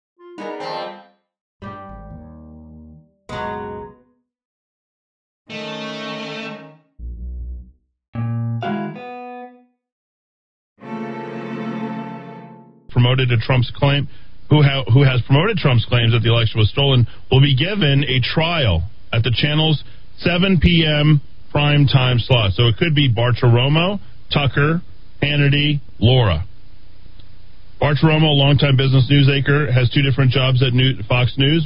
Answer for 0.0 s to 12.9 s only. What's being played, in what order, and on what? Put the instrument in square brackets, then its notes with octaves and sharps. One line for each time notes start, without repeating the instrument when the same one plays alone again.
[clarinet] F4
[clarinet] G3 [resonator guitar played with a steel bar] B3 G#4 A#4 [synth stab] D#4
[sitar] F2 C4 [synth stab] A4 A5 B5
[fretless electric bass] G2 [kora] G3 G4
[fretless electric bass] G#1
D#2
[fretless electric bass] F#1 C#2 B2 [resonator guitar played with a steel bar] F#3 G#3 [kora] B3
[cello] D#3 C#4 [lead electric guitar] A3
[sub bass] A#1
B1
B1
[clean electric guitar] A#2
D#3 G#3 D4 E4 F#4 F5
B3
[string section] C#3 E3 F3 A3 A#3 A4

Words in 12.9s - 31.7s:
promoted to Trump's claim, who, ha- who has promoted Trump's claims that the election was stolen, will be given a trial at the channel's 7 p.m. prime time slot. So it could be Bartiromo, Tucker, Hannity, Laura. Bartiromo, longtime business news anchor, has two different jobs at New- Fox News.